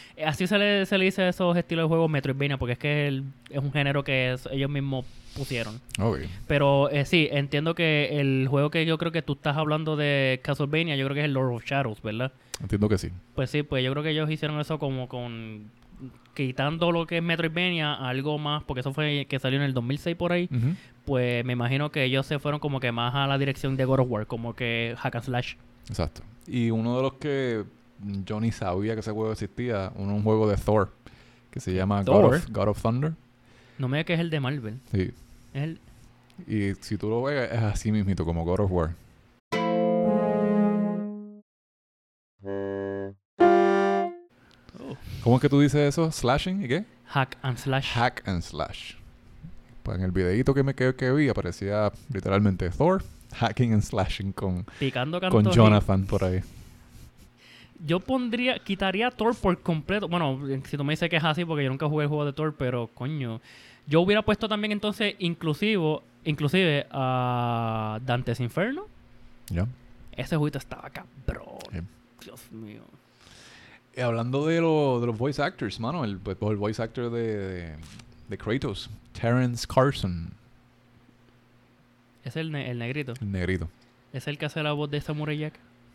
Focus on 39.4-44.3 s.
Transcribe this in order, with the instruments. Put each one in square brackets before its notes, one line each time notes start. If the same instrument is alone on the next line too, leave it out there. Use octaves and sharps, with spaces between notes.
[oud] F3 A3 E4
[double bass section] G#3
[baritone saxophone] G2
[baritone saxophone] G3 [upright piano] F4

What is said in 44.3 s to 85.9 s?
oh, ¿Cómo es que tú dices eso? ¿Slashing y qué? hack and slash. Hack and slash. Pues en el videíto que me que, que vi aparecía literalmente Thor hacking and slashing con, Picando con Jonathan por ahí. Yo pondría, quitaría Thor por completo. Bueno, si tú me dices que es así, porque yo nunca jugué el juego de Thor, pero coño. Yo hubiera puesto también entonces inclusivo, inclusive a Dante's Inferno. ¿Ya? Ese juguito estaba cabrón. Sí. Dios mío. Y hablando de, lo- de los voice actors, mano, el, pues, el voice actor de, de, de Kratos, Terrence Carson, Es el, ne- el negrito. el negrito. Es el que hace la voz de Samurai Jack.